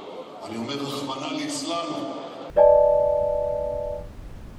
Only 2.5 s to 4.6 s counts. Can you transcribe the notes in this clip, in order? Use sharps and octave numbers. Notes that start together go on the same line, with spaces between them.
B4 D5 D#5 G#5 A5